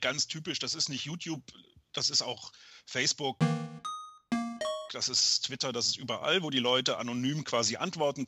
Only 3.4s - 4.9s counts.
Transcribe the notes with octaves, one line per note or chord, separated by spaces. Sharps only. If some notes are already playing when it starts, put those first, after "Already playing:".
D#3 E3 A#3
D#6
A#3
D#5 C#6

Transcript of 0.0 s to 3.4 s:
ganz typisch. Das ist nicht YouTube, das ist auch Facebook,